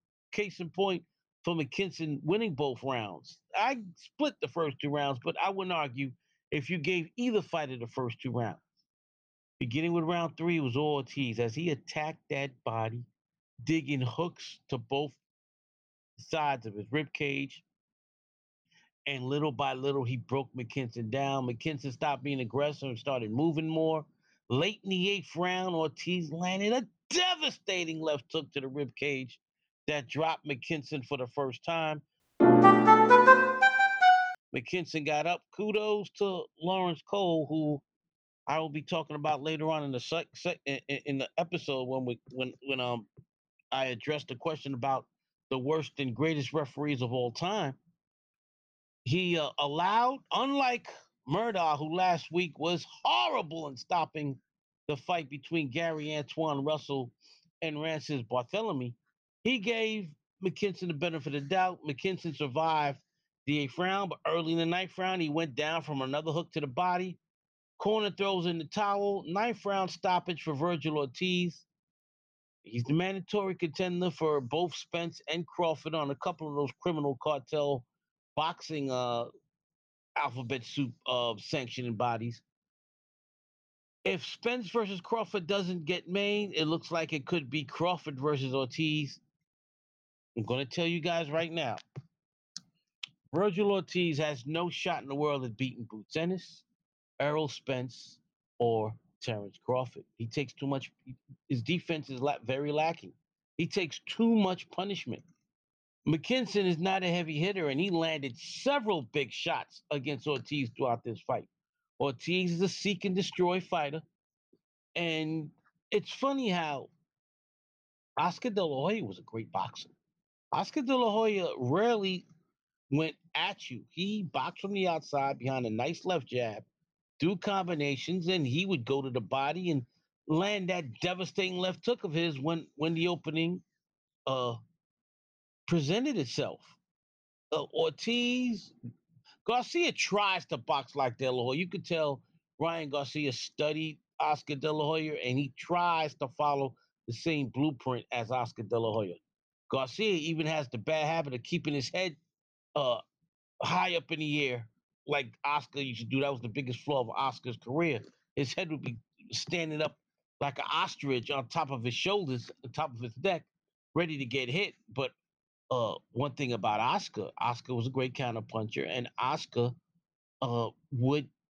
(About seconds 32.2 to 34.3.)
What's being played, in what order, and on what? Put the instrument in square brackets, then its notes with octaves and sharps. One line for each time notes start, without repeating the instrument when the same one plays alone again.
[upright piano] B2 F#3 A3 D4 F4
[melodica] G4
A4
B4
C5
G5
G5
F#5